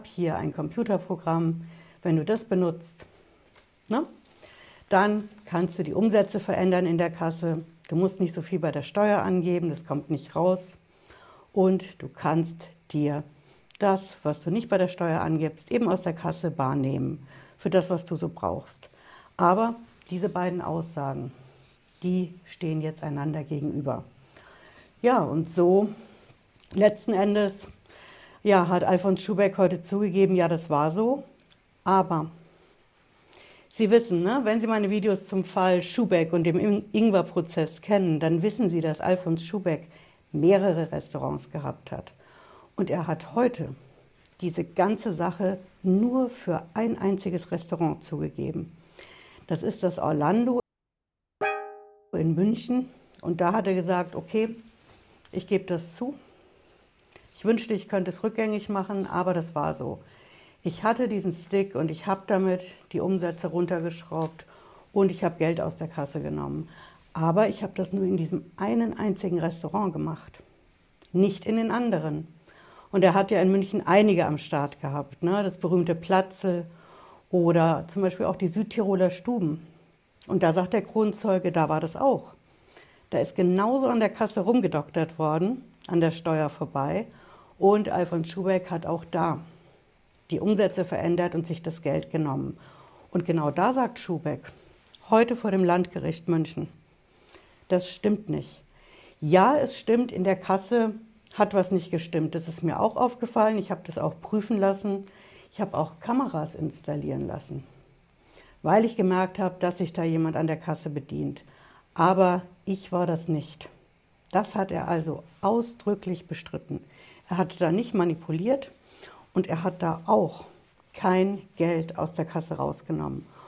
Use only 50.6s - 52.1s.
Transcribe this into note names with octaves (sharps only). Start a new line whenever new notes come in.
G#4 D#5 G5 G#5